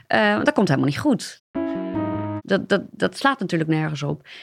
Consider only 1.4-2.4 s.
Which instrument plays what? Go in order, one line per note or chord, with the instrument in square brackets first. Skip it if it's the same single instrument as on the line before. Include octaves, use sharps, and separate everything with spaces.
[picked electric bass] C#4 [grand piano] E4
[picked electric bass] F#3
[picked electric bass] G#2 [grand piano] D#4
[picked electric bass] G#2